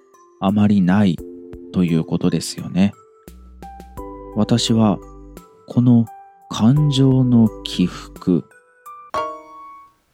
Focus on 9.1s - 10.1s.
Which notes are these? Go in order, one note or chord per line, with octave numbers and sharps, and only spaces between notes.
D#4 E4 A#4 C#6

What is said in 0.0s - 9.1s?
あまりないということですよね。私はこの感情の起伏